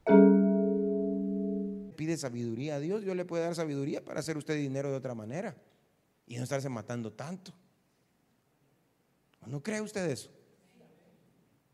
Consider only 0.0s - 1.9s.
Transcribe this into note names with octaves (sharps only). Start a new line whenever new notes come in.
G3 C#4 G#4 A4 E5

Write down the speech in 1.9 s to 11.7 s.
pide sabiduría a Dios, Dios le puede dar sabiduría para hacer usted dinero de otra manera y no estarse matando tanto. ¿No cree usted eso?